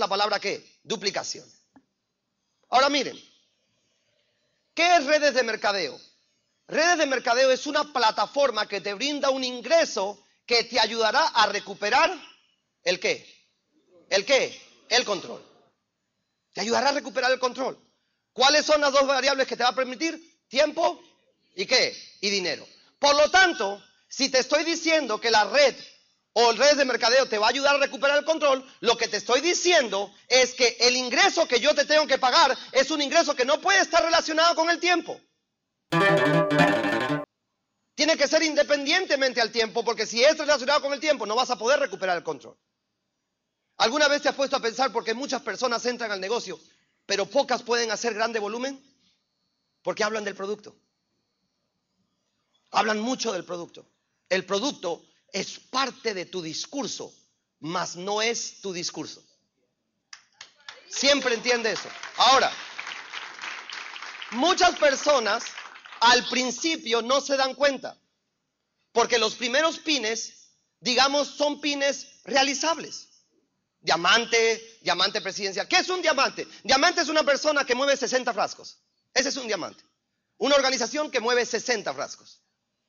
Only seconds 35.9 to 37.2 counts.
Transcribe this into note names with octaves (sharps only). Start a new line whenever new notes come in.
E3
G3
E3
B2
D3
E3
D3
E2
G2
A2
G2
A2
B2
D3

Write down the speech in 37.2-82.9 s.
Tiene que ser independientemente al tiempo, porque si es relacionado con el tiempo no vas a poder recuperar el control. ¿Alguna vez te has puesto a pensar por qué muchas personas entran al negocio, pero pocas pueden hacer grande volumen? Porque hablan del producto. Hablan mucho del producto. El producto es parte de tu discurso mas no es tu discurso. Siempre entiende eso. Ahora, muchas personas al principio no se dan cuenta, porque los primeros pines, digamos, son pines realizables. Diamante, diamante presidencial. ¿Qué es un diamante? Diamante es una persona que mueve 60 frascos. Ese es un diamante. Una organización que mueve 60 frascos.